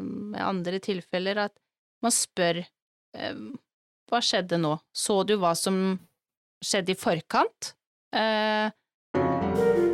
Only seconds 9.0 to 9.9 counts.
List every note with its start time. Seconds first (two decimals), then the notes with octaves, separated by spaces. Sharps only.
9.14 F2 C#3 F#4
9.40 F1 G3 F#5
9.56 A#4
9.75 F4